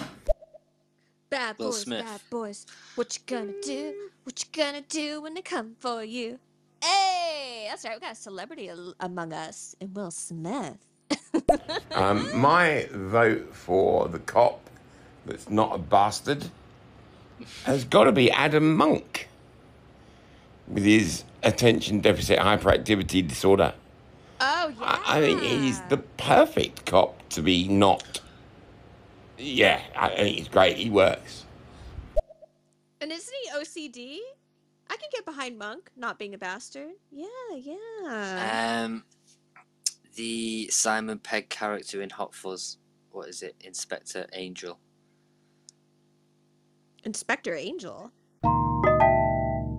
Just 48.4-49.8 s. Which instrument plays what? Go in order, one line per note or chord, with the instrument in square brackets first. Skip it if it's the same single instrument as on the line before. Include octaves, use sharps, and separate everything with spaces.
[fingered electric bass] C#2 A#2 D#3 [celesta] F5 A#5 C6
[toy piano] F#4 D#5 [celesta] D#6
[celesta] E5 G5 B6 [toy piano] A5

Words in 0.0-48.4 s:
Bad Will boys, Smith. bad boys. What you gonna do? What you gonna do when they come for you? Hey, that's right. We got a celebrity among us, and Will Smith. Um, my vote for the cop that's not a bastard has got to be Adam Monk with his attention deficit hyperactivity disorder. Oh yeah. I think he's the perfect cop to be not. Yeah, I think he's great. He works. And isn't he OCD? I can get behind Monk not being a bastard. Yeah, yeah. Um, the Simon Pegg character in Hot Fuzz. What is it? Inspector Angel. Inspector Angel.